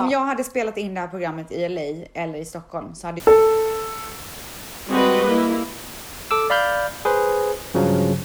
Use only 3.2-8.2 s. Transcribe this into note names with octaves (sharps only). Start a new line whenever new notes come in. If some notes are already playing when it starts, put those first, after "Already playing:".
A4
G3 G#3 C4 F#4 B4 D#5
A#3 E4
A4 D6 E6
D5 F5 B5 F6 G6
G#4 B4 C5
G2 C#3 F3 F#3